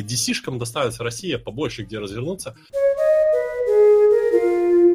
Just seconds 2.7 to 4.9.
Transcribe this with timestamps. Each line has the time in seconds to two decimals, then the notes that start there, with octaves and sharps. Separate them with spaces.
2.74 C#5
2.97 D#5
3.33 B4
3.66 G#4
4.11 A#4
4.32 F4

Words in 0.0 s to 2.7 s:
DC-шкам доставится Россия побольше, где развернуться,